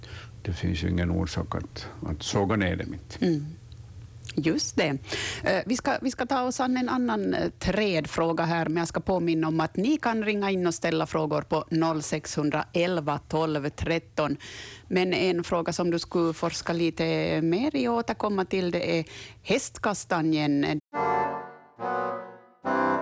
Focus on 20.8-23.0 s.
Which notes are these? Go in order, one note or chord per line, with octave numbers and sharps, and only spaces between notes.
F#2 D3 G3 A#3 D4
A#2 F#3 B3
G2 E3 G3 C4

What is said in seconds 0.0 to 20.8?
det finns ju ingen orsak att, att såga ner dem. Mm. Just det. Eh, vi ska, vi ska ta oss an en annan eh, trädfråga här, men jag ska påminna om att ni kan ringa in och ställa frågor på 0611 12 13. Men en fråga som du skulle forska lite mer i och återkomma till, det är hästkastanjen.